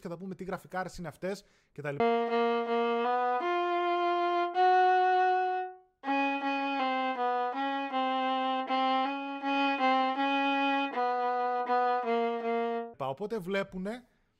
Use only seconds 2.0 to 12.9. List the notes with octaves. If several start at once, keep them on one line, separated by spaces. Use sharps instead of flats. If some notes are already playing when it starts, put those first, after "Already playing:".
Already playing: A#3
A#3
A#3
B3
F4
F#4
C#4
C#4
C4
B3
C#4
C4
C4
C#4
C#4
C4
C#4
B3
B3
A#3
A#3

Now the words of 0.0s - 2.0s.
και θα πούμε τι γραφικάρες είναι αυτές κτλ.